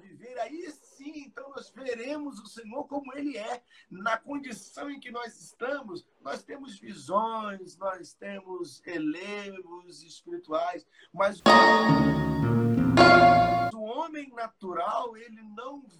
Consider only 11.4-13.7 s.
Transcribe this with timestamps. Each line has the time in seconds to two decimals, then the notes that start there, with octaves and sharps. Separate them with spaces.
11.46 A3 C#5 D#5 A#5
11.89 D2 D#3 C#4
12.42 A#2 A#3
12.77 A#1 E2 C4
12.97 F4 C#5 F5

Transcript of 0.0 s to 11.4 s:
viver, aí sim, então nós veremos o Senhor como Ele é, na condição em que nós estamos. Nós temos visões, nós temos elevos espirituais, mas